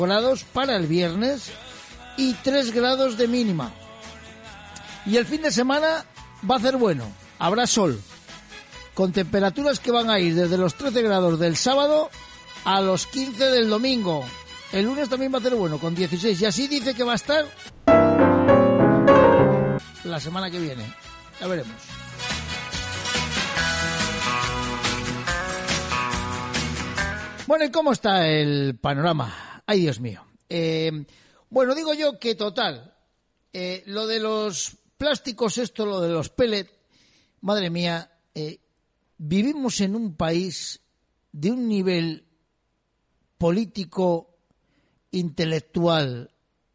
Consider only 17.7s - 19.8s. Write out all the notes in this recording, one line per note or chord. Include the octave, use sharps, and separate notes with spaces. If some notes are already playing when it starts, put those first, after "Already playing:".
G2 E3 A#3 E5
G2 F3 C4
A#2 G3 C4 C#5
C3 E3 G#3 C#4
G2 F3 G#3 C#4 C#5
C5
A#4
C5
C#2 C#3 G3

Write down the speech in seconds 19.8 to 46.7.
la semana que viene. Ya veremos. Bueno, ¿y cómo está el panorama? Ay, Dios mío. Eh, bueno, digo yo que total, eh, lo de los plásticos, esto, lo de los pellets, madre mía, eh, vivimos en un país de un nivel político, intelectual